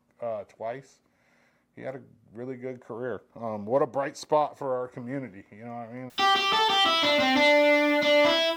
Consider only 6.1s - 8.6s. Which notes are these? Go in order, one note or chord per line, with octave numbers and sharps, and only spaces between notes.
G4
G4
A4
G4
E4
D4
C4
D4
D4
E4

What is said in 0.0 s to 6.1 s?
uh, twice he had a really good career. Um, what a bright spot for our community, you know what I mean?